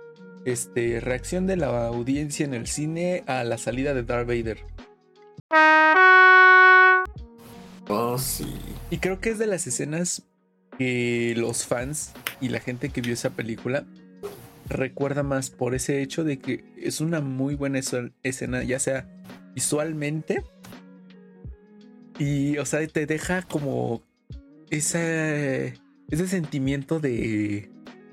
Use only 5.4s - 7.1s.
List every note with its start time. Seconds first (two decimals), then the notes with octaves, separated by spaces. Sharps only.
5.52 D#4
5.95 F#4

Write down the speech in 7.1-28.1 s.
Oh, sí. Y creo que es de las escenas que los fans y la gente que vio esa película recuerda más por ese hecho de que es una muy buena escena, ya sea visualmente y, o sea, te deja como ese, ese sentimiento de...